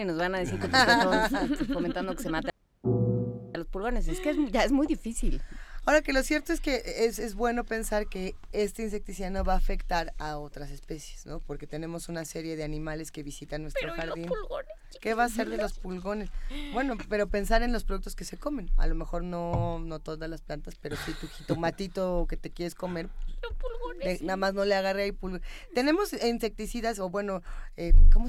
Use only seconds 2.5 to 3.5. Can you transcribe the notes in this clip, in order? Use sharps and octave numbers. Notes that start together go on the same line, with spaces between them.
C2 A#2 F#3 B3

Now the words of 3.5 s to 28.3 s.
a los pulgones. Es que ya es muy difícil. Ahora que lo cierto es que es, es, bueno pensar que este insecticida no va a afectar a otras especies, ¿no? Porque tenemos una serie de animales que visitan nuestro pero jardín. Los pulgones, ¿Qué va a ser de los pulgones? Bueno, pero pensar en los productos que se comen. A lo mejor no, no todas las plantas, pero sí tu jitomatito que te quieres comer. Los pulgones. Nada más no le agarre ahí pulgones. Tenemos insecticidas, o bueno, eh, ¿cómo